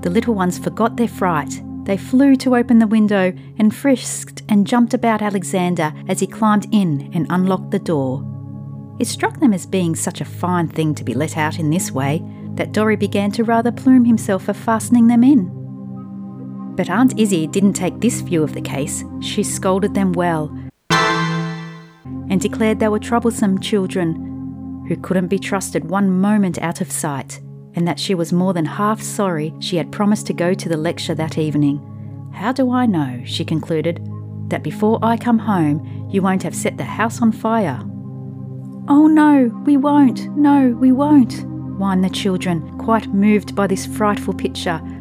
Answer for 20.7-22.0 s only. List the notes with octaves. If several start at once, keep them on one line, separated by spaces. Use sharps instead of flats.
E3 A4 G5 A5 C6 B6